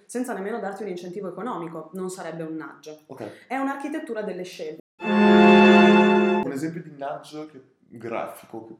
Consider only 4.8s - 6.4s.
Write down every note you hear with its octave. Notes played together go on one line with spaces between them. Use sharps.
F3 G#3 F#4 F5 A5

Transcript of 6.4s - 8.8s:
un esempio di nudge che- grafico.